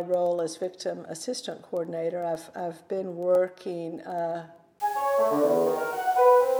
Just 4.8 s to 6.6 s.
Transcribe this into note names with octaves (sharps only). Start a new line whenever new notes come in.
G#5
C#5
A3
D3
E2
D#3
A#4
F#5
F#5
B4
C4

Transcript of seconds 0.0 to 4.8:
role as victim assistant coordinator, I've, I've been working uh,